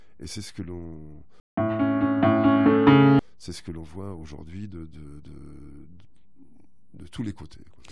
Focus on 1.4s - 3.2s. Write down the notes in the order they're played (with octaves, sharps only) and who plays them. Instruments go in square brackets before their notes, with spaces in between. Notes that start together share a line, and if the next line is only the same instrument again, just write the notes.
[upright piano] A2
C#4
C#4
A2
C#4
A3
C#3